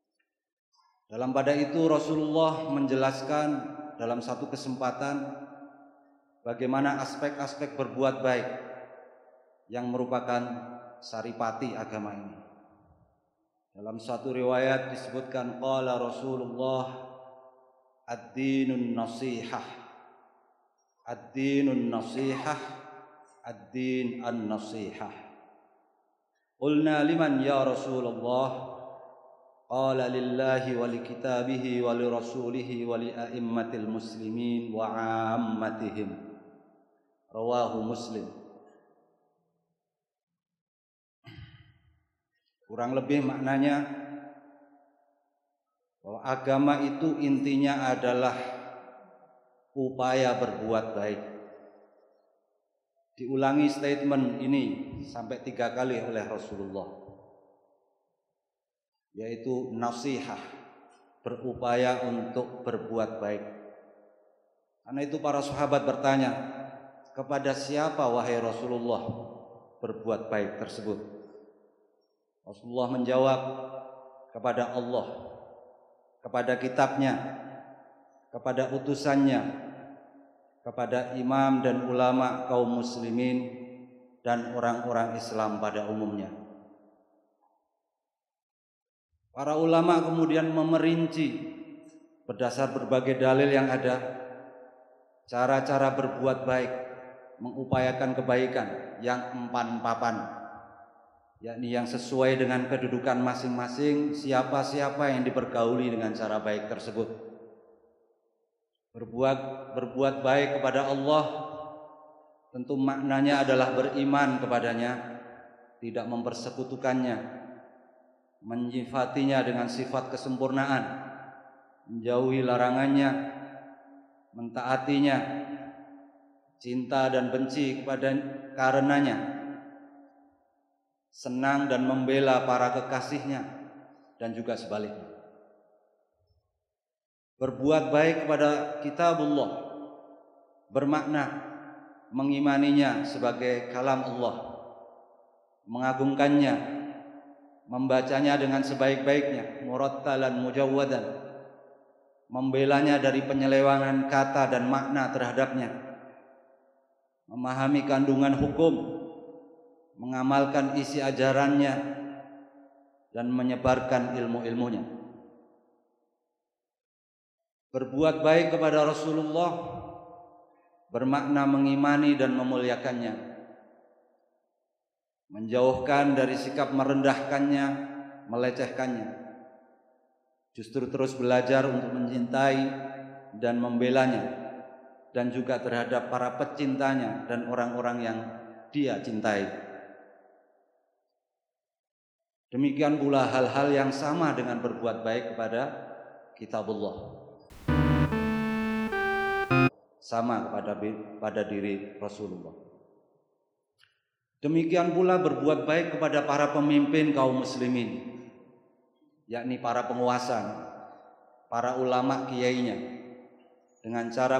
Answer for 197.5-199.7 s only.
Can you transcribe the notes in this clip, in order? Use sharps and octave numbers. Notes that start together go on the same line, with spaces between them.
D#2 D3 B3
A3
G4
C3 F4 D#6